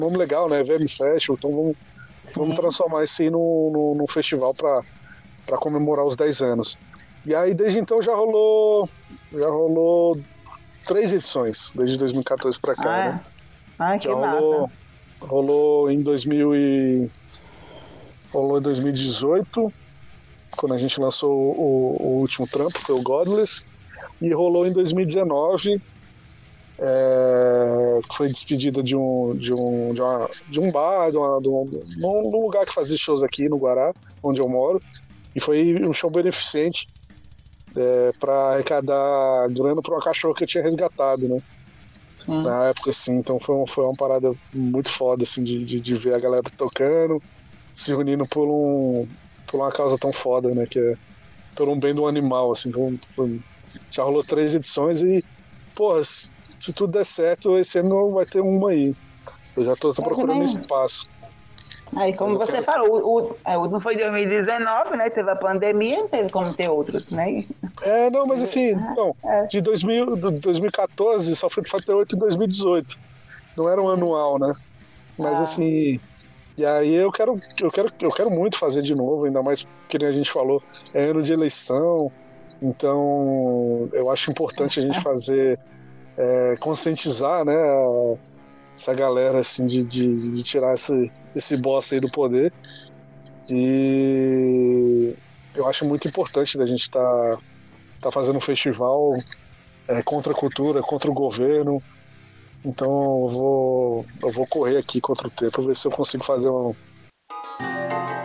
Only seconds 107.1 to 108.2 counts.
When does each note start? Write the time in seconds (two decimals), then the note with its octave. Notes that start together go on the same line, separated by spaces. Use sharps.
107.30 E3 G#5 D#6
107.44 C#4
107.60 C3 F3 F#4 G4 A#6
107.74 D5
107.90 F#4 A4 F5 C6 D#6
108.08 E4 C#5 G#5 G6